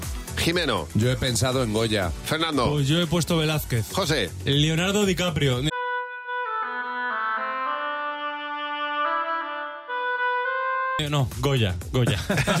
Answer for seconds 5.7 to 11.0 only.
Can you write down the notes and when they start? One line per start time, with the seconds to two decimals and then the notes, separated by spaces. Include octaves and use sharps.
5.72 B4
6.27 B4
6.46 A4
6.64 B3
6.82 B3
7.11 A3
7.38 C4
7.67 D4
9.06 E4
9.25 E4
9.42 D4
9.89 B4
10.17 B4
10.45 C5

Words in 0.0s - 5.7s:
Jimeno. Yo he pensado en Goya. Fernando. Pues yo he puesto Velázquez. José. Leonardo DiCaprio.